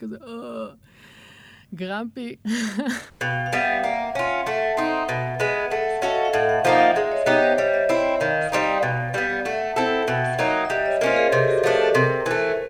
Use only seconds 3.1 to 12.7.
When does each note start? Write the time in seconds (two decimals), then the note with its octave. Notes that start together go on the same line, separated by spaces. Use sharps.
3.21 B2 F5 G5
3.46 F5
3.52 G3 B3 E5 F#5
3.84 A#3
4.15 C#4 F4
4.46 A3 E5 F#5
4.77 C4 D#4
5.09 B2
5.40 G#3 B3
5.70 A3 E5 F#5
6.02 C#4 F#4 A4 D#5 F5
6.25 F5
6.33 A2 E5 F#5
6.49 E5 F#5
6.64 F3 A#3 D#4 F5 G5
6.80 E5 F#5
6.95 G#3 D5 E5
7.11 C#5 D#5
7.26 B3 D#4 G4 C#5 D#5
7.43 C5 D5
7.58 G3 C#5 D#5
7.74 D5 E5
7.89 C4 E4
8.20 D#3 F5 G5
8.52 G3 C4 D#4
8.83 B2
9.14 G3 B3
9.45 A3 E5 F#5
9.76 C4 E4 A4
10.02 G5
10.08 B2 E5 F#5
10.39 F#3 A#3 D#4
10.65 D#5
10.70 G3 D5 E5
10.85 C#5 D#5
11.01 A#3 C#4 F4 C5 D5
11.16 G#4 A#4
11.32 C3 G4 A4
11.48 F#4 G#4
11.64 F3 A3 D4 G#4 A#4
11.79 A4 B4
11.94 C3 A#4 C5
12.26 E3 A3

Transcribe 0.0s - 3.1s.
כזה, "אה, גרמפי.